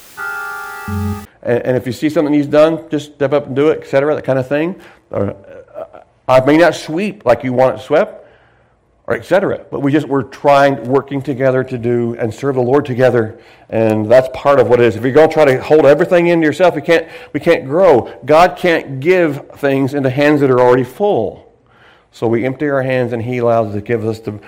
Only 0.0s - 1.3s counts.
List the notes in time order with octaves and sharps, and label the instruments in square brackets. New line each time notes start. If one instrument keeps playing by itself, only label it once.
[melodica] G4 G#4 A5 [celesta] D6 F6 F#6
[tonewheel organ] F#2 G#3